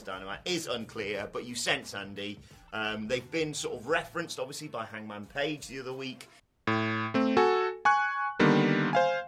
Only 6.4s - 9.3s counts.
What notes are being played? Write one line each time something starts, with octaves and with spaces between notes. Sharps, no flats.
A2
A3 C4
F#4 A4 G#5
G#5 C#6 F#6
D3 D#3 G3 A#3 B3
C5 F5 G#5